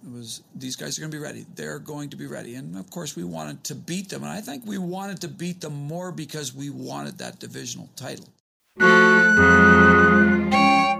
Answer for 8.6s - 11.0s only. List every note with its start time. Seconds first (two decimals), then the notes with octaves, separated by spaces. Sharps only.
8.80 F3 A3 F#4 A4 F#6
9.37 F2 F3 F#3 G#3 F4 G#4
10.51 C#4 C#5 G5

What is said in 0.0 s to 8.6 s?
It was these guys are going to be ready. They're going to be ready. And of course, we wanted to beat them. And I think we wanted to beat them more because we wanted that divisional title.